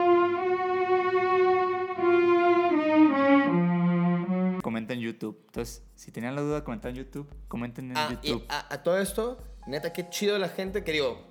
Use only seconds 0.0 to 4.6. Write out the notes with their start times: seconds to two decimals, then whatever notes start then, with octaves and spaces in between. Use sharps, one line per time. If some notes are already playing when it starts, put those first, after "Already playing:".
Already playing: F4
0.46 F#4
1.98 F4
2.74 D#4
3.12 C#4
3.51 F3
4.27 F#3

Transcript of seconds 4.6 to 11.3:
comenta en YouTube. Entonces, si tenían la duda de comentar en YouTube, comenten en Ah, y YouTube. a, a todo esto, neta, qué chido la gente que digo,